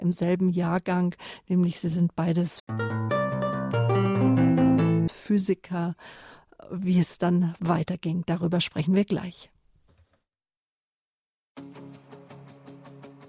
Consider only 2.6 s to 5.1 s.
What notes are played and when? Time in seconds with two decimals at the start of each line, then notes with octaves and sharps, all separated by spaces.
2.69 A2
2.79 A#4
2.90 A2
3.11 C2 D5
3.32 C2
3.42 D5
3.53 C2
3.73 A#2 A#4
3.89 G4
3.95 G3
4.05 G4
4.15 A#2
4.21 C4
4.37 E3 C4
4.57 A2 C4
4.78 E3 A4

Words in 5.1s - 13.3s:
Physiker wie es dann weiterging, darüber sprechen wir gleich.